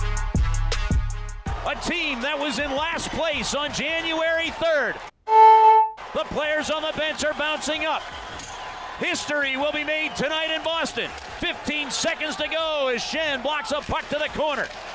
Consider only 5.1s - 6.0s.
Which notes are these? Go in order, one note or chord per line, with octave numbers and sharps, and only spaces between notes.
A4